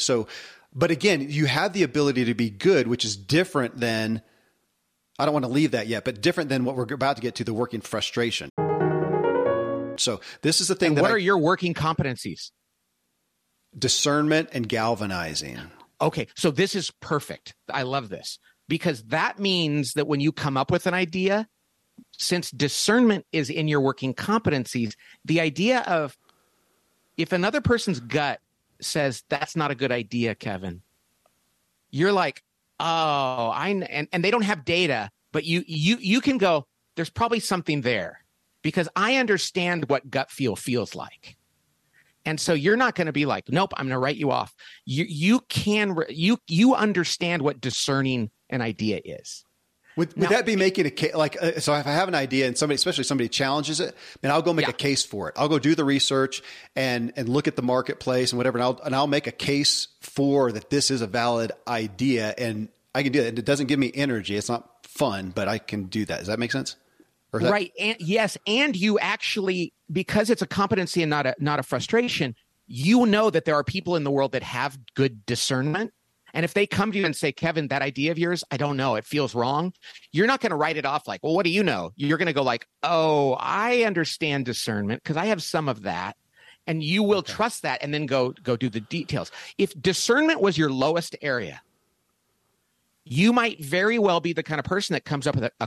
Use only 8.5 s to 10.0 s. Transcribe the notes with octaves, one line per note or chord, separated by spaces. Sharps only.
D#3 G#4
G#4
D#3 F#4
F#4
F#3 F#4
G#4
C#4 A#4
B4
A#2 C#5
C#4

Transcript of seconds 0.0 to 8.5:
So, but again, you have the ability to be good, which is different than. I don't want to leave that yet, but different than what we're about to get to the working frustration.